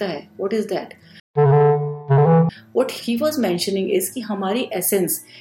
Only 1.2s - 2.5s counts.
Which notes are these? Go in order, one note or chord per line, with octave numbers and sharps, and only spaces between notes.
D3
C#3
D3
C#3
D3
E3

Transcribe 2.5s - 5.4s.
what he was mentioning is कि हमारी एसेंस